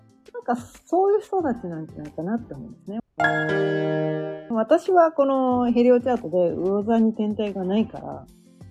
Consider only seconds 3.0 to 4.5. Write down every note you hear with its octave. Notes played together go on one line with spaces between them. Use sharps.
D#3 F5 G#6
G3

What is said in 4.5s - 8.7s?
私はこのヘリオチャートで魚座に天体がないから、